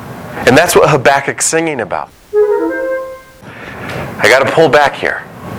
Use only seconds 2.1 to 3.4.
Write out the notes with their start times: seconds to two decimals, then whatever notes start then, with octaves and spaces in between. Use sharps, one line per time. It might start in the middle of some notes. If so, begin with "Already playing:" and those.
2.32 G#4
2.41 B4
2.50 A#4
2.58 E4
2.67 C5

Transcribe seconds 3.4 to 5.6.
I got to pull back here.